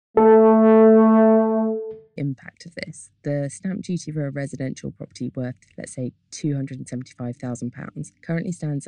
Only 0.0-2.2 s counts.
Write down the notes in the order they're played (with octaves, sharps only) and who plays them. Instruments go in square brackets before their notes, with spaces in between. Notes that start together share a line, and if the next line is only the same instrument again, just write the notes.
[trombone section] A3 [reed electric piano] A4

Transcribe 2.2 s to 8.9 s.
impact of this, the stamp duty for a residential property worth, let's say, £275,000 currently stands